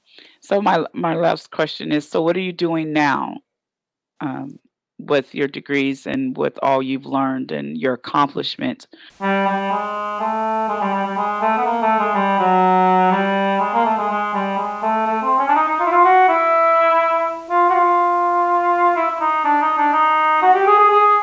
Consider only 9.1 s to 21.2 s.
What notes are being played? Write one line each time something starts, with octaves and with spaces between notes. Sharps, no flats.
G3
G3
G#3
A3
G#3
G3
G3
G3
G#3
A3
B3
A#3
A3
G#3
G3
F#3
G3
G#3
A#3
A3
G#3
G#3
G3
G#3
A3
A3
C4
C#4
D4
D#4
D#4
F4
E4
F4
F#4
E4
F4
F#4
F4
E4
E4
D#4
D4
D#4
D4
D#4
F#4
G4
G#4
G#4
G#4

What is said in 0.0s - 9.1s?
So my my last question is: So what are you doing now, um, with your degrees and with all you've learned and your accomplishments?